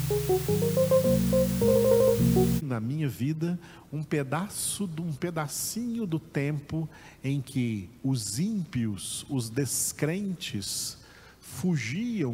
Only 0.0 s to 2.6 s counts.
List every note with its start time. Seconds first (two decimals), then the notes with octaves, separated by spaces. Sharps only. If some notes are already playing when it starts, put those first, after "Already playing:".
Already playing: C#2 C3 D#3
0.10 G#4
0.29 F#4
0.48 G#2 D#3 F#3 G#4
0.62 A#4
0.77 C5
0.91 C5
1.04 C#2 C3 F#3 A#3 C5
1.33 C5
1.61 C2 A#2 G#3 A#4
1.68 C5
1.76 A#4
1.84 C5
1.91 A#4
2.00 C5
2.08 A#4
2.17 C#2 C3 F3 A#3
2.36 F#4